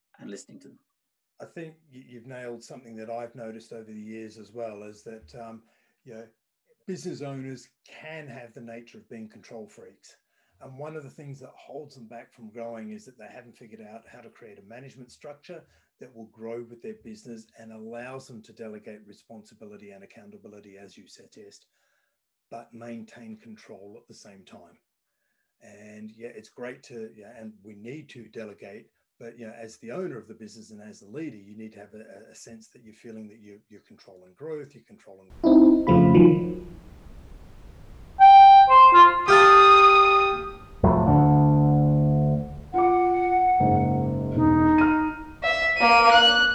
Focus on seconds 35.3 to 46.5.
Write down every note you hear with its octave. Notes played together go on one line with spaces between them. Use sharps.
C4 D#4 E4
F2 C#3 F3 A3 F4 B5
D#3 F3 F#3
G5
C5
F4
G4 F5 A5 D#6
F1 F2 A2 F#3
D2 D3
F4 F#5 D6
F#1 G#2
E1 D#4
F6 D#7
E5
A#3 D#7
F#6